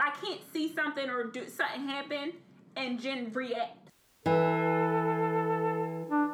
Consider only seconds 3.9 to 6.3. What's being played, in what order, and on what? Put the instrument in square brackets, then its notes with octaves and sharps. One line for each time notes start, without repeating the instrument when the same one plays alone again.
[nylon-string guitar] E3 [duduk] A4
[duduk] D4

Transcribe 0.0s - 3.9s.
I can't see something or do something happen and then react.